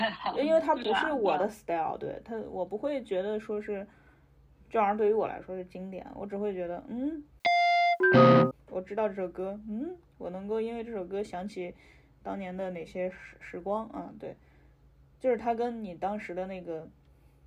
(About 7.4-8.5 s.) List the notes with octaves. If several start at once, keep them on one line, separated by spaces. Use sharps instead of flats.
F5
F#4 G6
E2 C3 A#3 C5 D#6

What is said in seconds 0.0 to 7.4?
因为他不是我的 style，对他我不会觉得说是 这玩意儿对于我来说是经典，我只会觉得嗯，